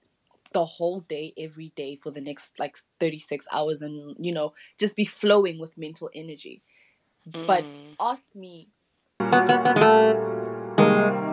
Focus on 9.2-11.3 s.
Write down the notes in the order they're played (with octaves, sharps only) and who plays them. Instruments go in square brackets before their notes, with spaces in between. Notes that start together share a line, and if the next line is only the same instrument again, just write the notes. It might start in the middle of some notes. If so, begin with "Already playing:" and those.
Already playing: [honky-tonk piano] A#2 G3 A#3 C#4 F#4
[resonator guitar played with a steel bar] B3
B3
B3
G#3
A3
[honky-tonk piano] C3 D#3 G3 A#3 [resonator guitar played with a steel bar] G#3